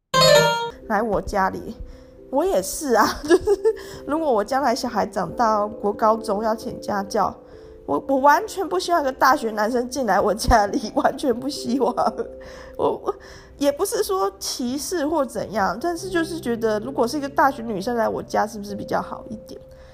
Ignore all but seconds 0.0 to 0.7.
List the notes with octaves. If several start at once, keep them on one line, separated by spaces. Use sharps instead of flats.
C5
D#5
D5
A#4